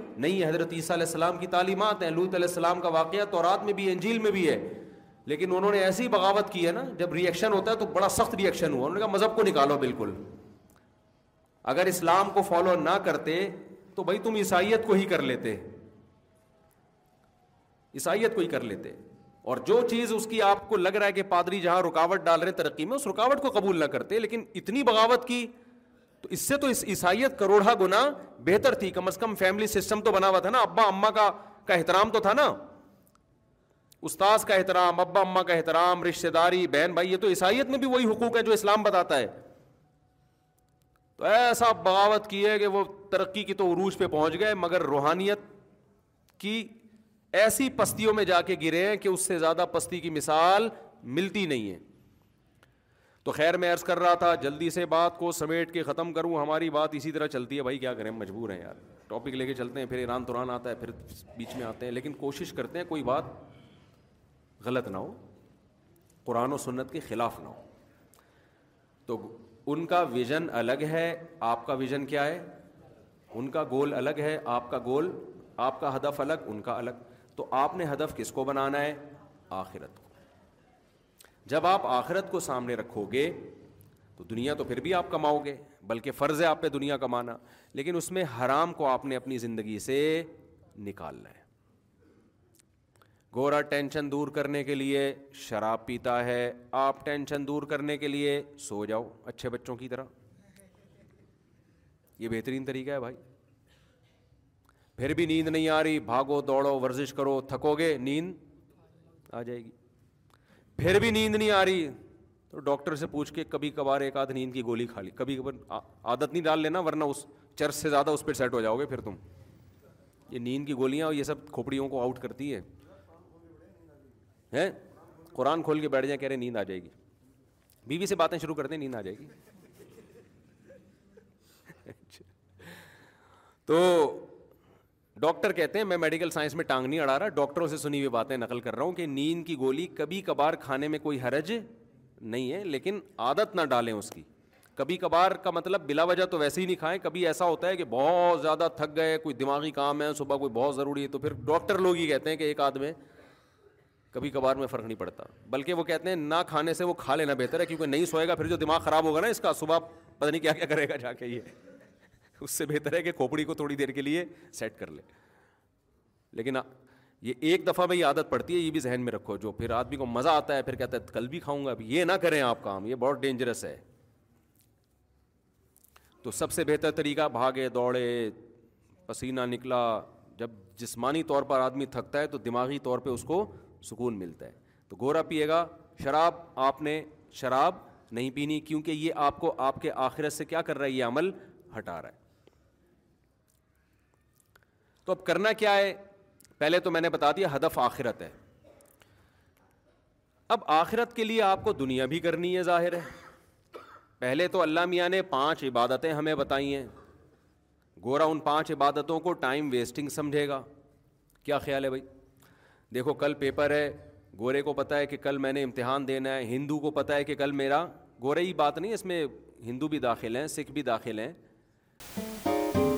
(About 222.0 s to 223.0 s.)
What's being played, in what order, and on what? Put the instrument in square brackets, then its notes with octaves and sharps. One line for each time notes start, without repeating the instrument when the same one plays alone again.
[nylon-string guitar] A3
D#4 F4 G#4 C#5 D5
D#2 D3 C4 G4 G#4 D5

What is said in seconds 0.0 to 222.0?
نہیں ہے حضرت عیسیٰ علیہ السلام کی تعلیمات ہیں لوت علیہ السلام کا واقعہ تورات رات میں بھی انجیل میں بھی ہے لیکن انہوں نے ایسی بغاوت کی ہے نا جب ریئیکشن ہوتا ہے تو بڑا سخت ریئیکشن ہوا انہوں نے کہا مذہب کو نکالو بالکل اگر اسلام کو فالو نہ کرتے تو بھائی تم عیسائیت کو ہی کر لیتے عیسائیت کو ہی کر لیتے اور جو چیز اس کی آپ کو لگ رہا ہے کہ پادری جہاں رکاوٹ ڈال رہے ترقی میں اس رکاوٹ کو قبول نہ کرتے لیکن اتنی بغاوت کی تو اس سے تو اس عیسائیت کروڑا گنا بہتر تھی کم از کم فیملی سسٹم تو بنا ہوا تھا نا ابا اما کا کا احترام تو تھا نا استاذ کا احترام ابا اما کا احترام رشتے داری بہن بھائی یہ تو عیسائیت میں بھی وہی حقوق ہے جو اسلام بتاتا ہے تو ایسا بغاوت کی ہے کہ وہ ترقی کی تو عروج پہ پہنچ گئے مگر روحانیت کی ایسی پستیوں میں جا کے گرے ہیں کہ اس سے زیادہ پستی کی مثال ملتی نہیں ہے تو خیر میں عرض کر رہا تھا جلدی سے بات کو سمیٹ کے ختم کروں ہماری بات اسی طرح چلتی ہے بھائی کیا کریں مجبور ہیں یار ٹاپک لے کے چلتے ہیں پھر ایران توران آتا ہے پھر بیچ میں آتے ہیں لیکن کوشش کرتے ہیں کوئی بات غلط نہ ہو قرآن و سنت کے خلاف نہ ہو تو ان کا ویژن الگ ہے آپ کا ویژن کیا ہے ان کا گول الگ ہے آپ کا گول آپ کا ہدف الگ ان کا الگ تو آپ نے ہدف کس کو بنانا ہے آخرت کو جب آپ آخرت کو سامنے رکھو گے تو دنیا تو پھر بھی آپ کماؤ گے بلکہ فرض ہے آپ پہ دنیا کمانا لیکن اس میں حرام کو آپ نے اپنی زندگی سے نکالنا ہے گورا ٹینشن دور کرنے کے لیے شراب پیتا ہے آپ ٹینشن دور کرنے کے لیے سو جاؤ اچھے بچوں کی طرح یہ بہترین طریقہ ہے بھائی پھر بھی نیند نہیں آ رہی بھاگو دوڑو ورزش کرو تھکو گے نیند آ جائے گی پھر بھی نیند نہیں آ رہی تو ڈاکٹر سے پوچھ کے کبھی کبھار ایک آدھ نیند کی گولی کھا لی کبھی کبھار عادت نہیں ڈال لینا ورنہ اس چرچ سے زیادہ اس پہ سیٹ ہو جاؤ گے پھر تم یہ نیند کی گولیاں اور یہ سب کھوپڑیوں کو آؤٹ کرتی ہے قرآن کھول کے بیٹھ جائیں کہہ رہے نیند آ جائے گی بیوی سے باتیں شروع کر دیں نیند آ جائے گی اچھا۔ تو ڈاکٹر کہتے ہیں میں میڈیکل سائنس میں ٹانگ نہیں اڑا رہا ڈاکٹروں سے سنی ہوئی باتیں نقل کر رہا ہوں کہ نیند کی گولی کبھی کبھار کھانے میں کوئی حرج نہیں ہے لیکن عادت نہ ڈالیں اس کی کبھی کبھار کا مطلب بلا وجہ تو ویسے ہی نہیں کھائیں کبھی ایسا ہوتا ہے کہ بہت زیادہ تھک گئے کوئی دماغی کام ہے صبح کوئی بہت ضروری ہے تو پھر ڈاکٹر لوگ ہی کہتے ہیں کہ ایک آدمی کبھی کبھار میں فرق نہیں پڑتا بلکہ وہ کہتے ہیں نہ کھانے سے وہ کھا لینا بہتر ہے کیونکہ نہیں سوئے گا پھر جو دماغ خراب ہوگا نا اس کا صبح پتہ نہیں کیا کیا کرے گا جا کے یہ اس سے بہتر ہے کہ کھوپڑی کو تھوڑی دیر کے لیے سیٹ کر لے لیکن یہ ایک دفعہ میں یہ عادت پڑتی ہے یہ بھی ذہن میں رکھو جو پھر آدمی کو مزہ آتا ہے پھر کہتا ہے کل بھی کھاؤں گا اب یہ نہ کریں آپ کام یہ بہت ڈینجرس ہے تو سب سے بہتر طریقہ بھاگے دوڑے پسینہ نکلا جب جسمانی طور پر آدمی تھکتا ہے تو دماغی طور پہ اس کو سکون ملتا ہے تو گورا پیے گا شراب آپ نے شراب نہیں پینی کیونکہ یہ آپ کو آپ کے آخرت سے کیا کر رہا ہے یہ عمل ہٹا رہا ہے تو اب کرنا کیا ہے پہلے تو میں نے بتا دیا ہدف آخرت ہے اب آخرت کے لیے آپ کو دنیا بھی کرنی ہے ظاہر ہے پہلے تو اللہ میاں نے پانچ عبادتیں ہمیں بتائی ہیں گورا ان پانچ عبادتوں کو ٹائم ویسٹنگ سمجھے گا کیا خیال ہے بھائی دیکھو کل پیپر ہے گورے کو پتہ ہے کہ کل میں نے امتحان دینا ہے ہندو کو پتا ہے کہ کل میرا گورے ہی بات نہیں اس میں ہندو بھی داخل ہیں سکھ بھی داخل ہیں